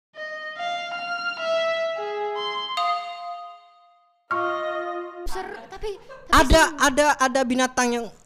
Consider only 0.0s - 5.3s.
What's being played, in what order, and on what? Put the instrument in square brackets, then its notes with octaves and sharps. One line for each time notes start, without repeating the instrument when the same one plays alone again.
[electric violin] D#5
F5
F6
E5
G#4
C6
[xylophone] F5 D#6 F7
[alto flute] F4 [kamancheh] D#5 F5 [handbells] C#6 F6